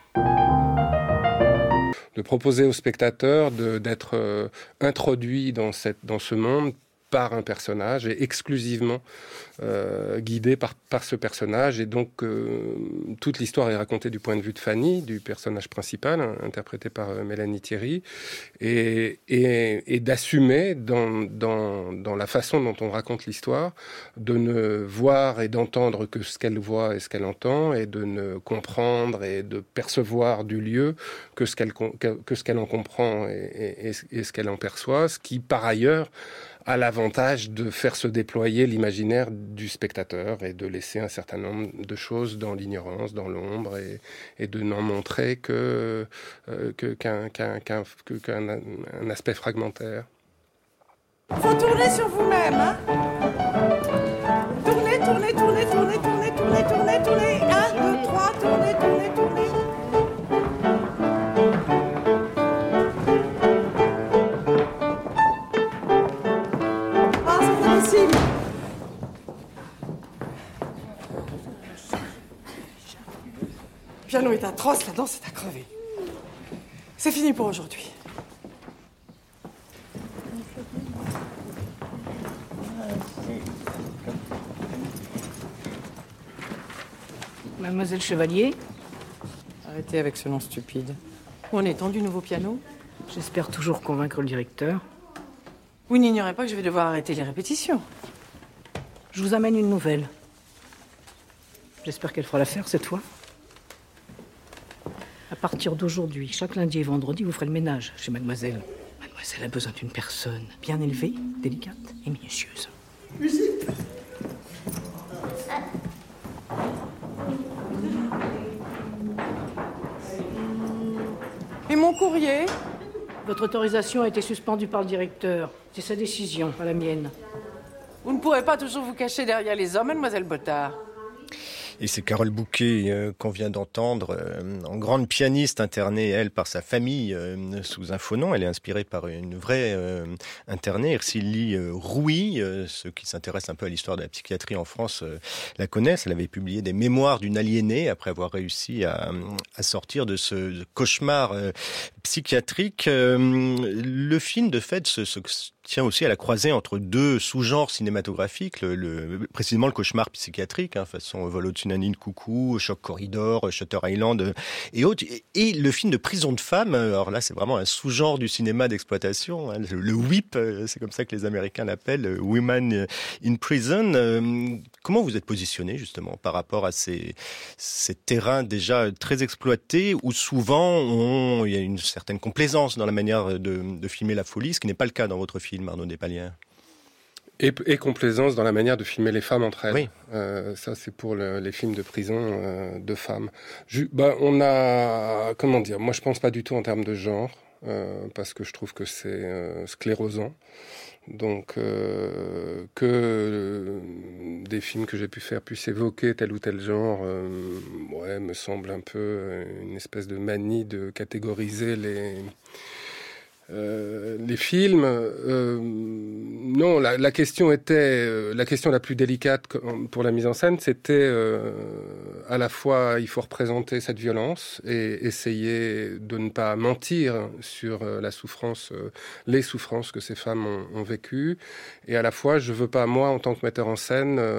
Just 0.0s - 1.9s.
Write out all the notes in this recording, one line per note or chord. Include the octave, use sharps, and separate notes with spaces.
C2 A#2 F3 G5
G#5
G5
D2 C3 D#3
D#2 D#3 F5
D#5
A#1 G#2 D#3 D#5
F5
C2 A#2 F3 D5
D5
C3 F3 A#5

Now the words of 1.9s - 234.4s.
de proposer aux spectateurs d'être euh, introduits dans, dans ce monde par un personnage et exclusivement euh, guidé par, par ce personnage. Et donc, euh, toute l'histoire est racontée du point de vue de Fanny, du personnage principal, hein, interprété par euh, Mélanie Thierry, et, et, et d'assumer dans, dans, dans la façon dont on raconte l'histoire, de ne voir et d'entendre que ce qu'elle voit et ce qu'elle entend, et de ne comprendre et de percevoir du lieu que ce qu'elle que, ce qu'elle en comprend et, et, et ce qu'elle en perçoit, ce qui, par ailleurs, a l'avantage de faire se déployer l'imaginaire du spectateur et de laisser un certain nombre de choses dans l'ignorance, dans l'ombre et, et, de n'en montrer que euh, qu'un qu'un qu'un un aspect fragmentaire. Faut tourner sur vous-même. Hein tournez, tournez, tournez, tournez, tournez, tournez, tournez. Piano est atroce, la danse est à crever. C'est fini pour aujourd'hui. Mademoiselle Chevalier Arrêtez avec ce nom stupide. Où en est-on du nouveau piano? J'espère toujours convaincre le directeur. Vous n'ignorez pas que je vais devoir arrêter les répétitions. Je vous amène une nouvelle. J'espère qu'elle fera l'affaire cette fois. À partir d'aujourd'hui, chaque lundi et vendredi, vous ferez le ménage chez mademoiselle. Mademoiselle a besoin d'une personne bien élevée, délicate et minutieuse. Et mon courrier Votre autorisation a été suspendue par le directeur. C'est sa décision, pas la mienne. Vous ne pourrez pas toujours vous cacher derrière les hommes, mademoiselle Bottard. Et c'est Carole Bouquet euh, qu'on vient d'entendre, euh, en grande pianiste internée, elle, par sa famille euh, sous un faux nom. Elle est inspirée par une vraie internée, Ercili Rouy. ceux qui s'intéressent un peu à l'histoire de la psychiatrie en France la connaissent. Elle avait publié des mémoires d'une aliénée après avoir réussi à, à sortir de ce cauchemar psychiatrique. le film, de fait, se, se tient aussi à la croisée entre deux sous-genres cinématographiques, précisément le cauchemar psychiatrique, hein, façon Vol au Coucou, Choc Corridor, Shutter Island et autres, et, le film de prison de femmes. Alors là, c'est vraiment un sous-genre du cinéma d'exploitation, hein, le, euh, c'est comme ça que les Américains l'appellent, Women in Prison. Euh, comment vous êtes positionné justement par rapport à ces, terrains déjà très exploités où souvent il y a une certaine complaisance dans la manière de, de filmer la folie, ce qui n'est pas le cas dans votre film? Film, Arnaud Despaliens. Et, et, complaisance dans la manière de filmer les femmes entre elles. Oui. Euh, ça, c'est pour le, les films de prison euh, de femmes. Je, bah, on a, comment dire, moi je pense pas du tout en termes de genre, euh, parce que je trouve que c'est sclérosant. Donc, euh, que euh, des films que j'ai pu faire puissent évoquer tel ou tel genre, ouais, me semble un peu une espèce de manie de catégoriser les Euh, les films, euh, non, la, la, question était, euh, la question la plus délicate pour la mise en scène, c'était euh, à la fois, il faut représenter cette violence et essayer de ne pas mentir sur la souffrance, les souffrances que ces femmes ont, ont vécues, et à la fois, je veux pas moi, en tant que metteur en scène,